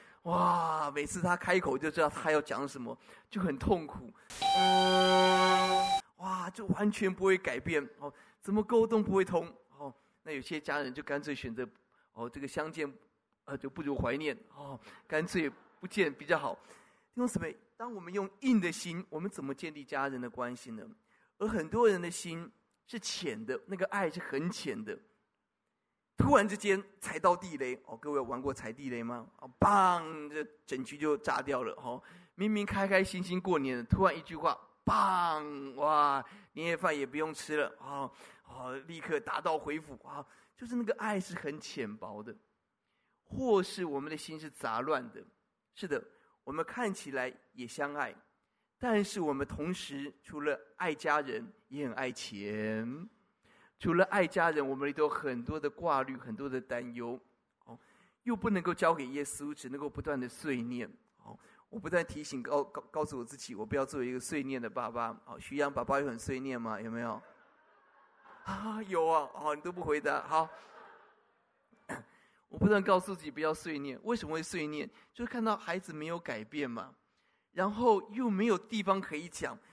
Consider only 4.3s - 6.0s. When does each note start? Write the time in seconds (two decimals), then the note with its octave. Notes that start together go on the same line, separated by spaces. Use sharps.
4.42 G5
4.56 F#3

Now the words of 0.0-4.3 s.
哇，每次他开口就知道他要讲什么，就很痛苦。